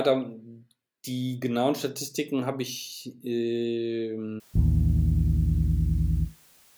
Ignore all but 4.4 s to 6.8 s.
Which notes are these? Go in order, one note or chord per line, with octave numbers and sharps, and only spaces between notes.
A1 D#2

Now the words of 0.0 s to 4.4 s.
da, die genauen Statistiken habe ich, äh,